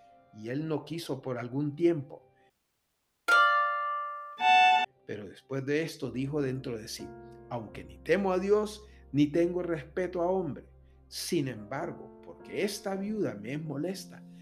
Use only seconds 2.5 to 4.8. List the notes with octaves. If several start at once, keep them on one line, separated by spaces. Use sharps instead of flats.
D5 F5
F#5 A5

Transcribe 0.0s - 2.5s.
Y él no quiso por algún tiempo,